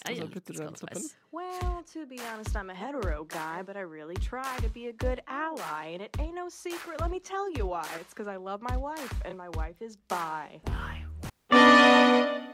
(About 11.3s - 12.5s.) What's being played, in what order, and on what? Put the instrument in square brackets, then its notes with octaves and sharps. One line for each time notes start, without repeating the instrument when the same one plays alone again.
[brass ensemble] B3 [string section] C#4 D4 D#5 [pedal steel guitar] D5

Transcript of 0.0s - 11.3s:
Og så putter du den på toppen. Well, to be honest, I'm a hetero guy, but I really try to be a good ally. And it ain't no secret, let me tell you why. It's because I love my wife, and my wife is bi.